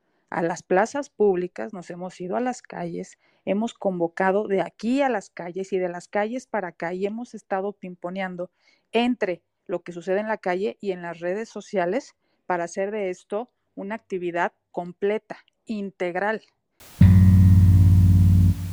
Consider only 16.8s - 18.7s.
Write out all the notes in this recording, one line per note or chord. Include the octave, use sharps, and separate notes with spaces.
A1 F#2 A2 F#3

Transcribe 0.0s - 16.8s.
a las plazas públicas, nos hemos ido a las calles, hemos convocado de aquí a las calles y de las calles para acá y hemos estado pimponeando entre lo que sucede en la calle y en las redes sociales para hacer de esto una actividad completa, integral.